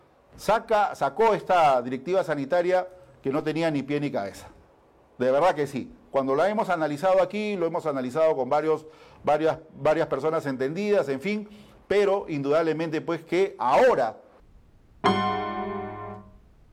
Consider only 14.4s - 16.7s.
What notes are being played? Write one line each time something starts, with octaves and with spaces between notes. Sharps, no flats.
G#2 G3 F4 F#5 C6